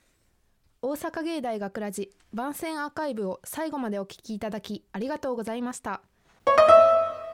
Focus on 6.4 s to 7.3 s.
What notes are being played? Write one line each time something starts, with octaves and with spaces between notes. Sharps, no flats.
C#5
D#5
E5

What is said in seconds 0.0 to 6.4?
大阪芸大学ラジ番宣アーカイブを最後までお聞きいただきありがとうございました。